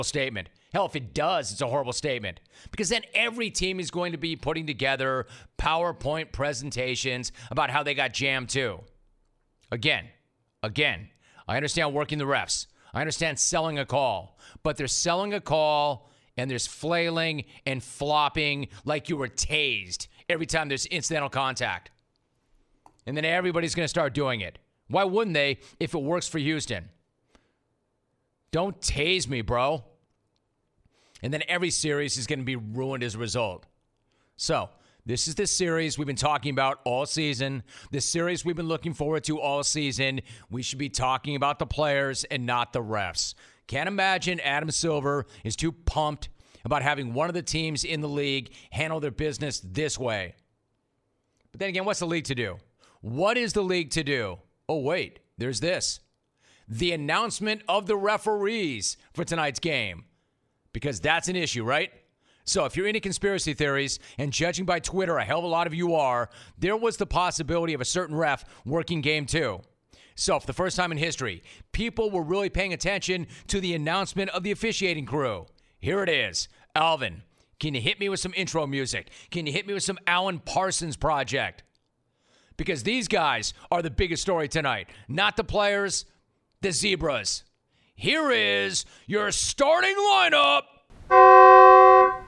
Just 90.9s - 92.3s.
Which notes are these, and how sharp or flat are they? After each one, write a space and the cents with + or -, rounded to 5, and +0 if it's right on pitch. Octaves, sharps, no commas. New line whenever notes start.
F#4 +30 C5 -20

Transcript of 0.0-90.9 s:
statement. Hell, if it does, it's a horrible statement. Because then every team is going to be putting together PowerPoint presentations about how they got jammed too. Again, again, I understand working the refs. I understand selling a call, but they're selling a call and there's flailing and flopping like you were tased every time there's incidental contact. And then everybody's going to start doing it. Why wouldn't they if it works for Houston? Don't tase me, bro. And then every series is going to be ruined as a result. So, this is the series we've been talking about all season. The series we've been looking forward to all season. We should be talking about the players and not the refs. Can't imagine Adam Silver is too pumped about having one of the teams in the league handle their business this way. But then again, what's the league to do? What is the league to do? Oh, wait, there's this the announcement of the referees for tonight's game. Because that's an issue, right? So, if you're into conspiracy theories, and judging by Twitter, a hell of a lot of you are, there was the possibility of a certain ref working game two. So, for the first time in history, people were really paying attention to the announcement of the officiating crew. Here it is Alvin, can you hit me with some intro music? Can you hit me with some Alan Parsons Project? Because these guys are the biggest story tonight, not the players, the Zebras. Here is your starting lineup